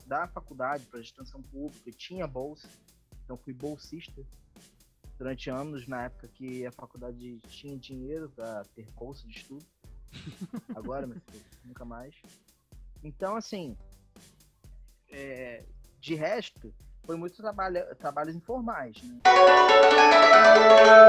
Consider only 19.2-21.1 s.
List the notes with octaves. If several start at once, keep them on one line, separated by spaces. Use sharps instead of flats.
F#4 B4
C#5
D4 B4
B4
A4 C#5
F#5
D4
G#5
E4 E5
E5
A3 F#5
D5
A4 E5
C#5
A3
A4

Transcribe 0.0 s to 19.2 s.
da faculdade para extensão pública, tinha bolsa, então fui bolsista durante anos, na época que a faculdade tinha dinheiro para ter bolsa de estudo. Agora, meu filho, nunca mais. Então, assim, é, de resto, foi muito trabalho, trabalhos informais, né?